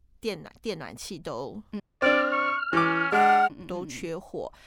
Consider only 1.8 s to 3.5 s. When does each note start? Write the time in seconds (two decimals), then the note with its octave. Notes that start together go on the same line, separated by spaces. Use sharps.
2.02 C4 D4 D5 F6
2.32 C#6
2.73 E3 C#4 D6
3.12 G#3 D4 F#5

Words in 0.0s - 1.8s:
电暖电暖器都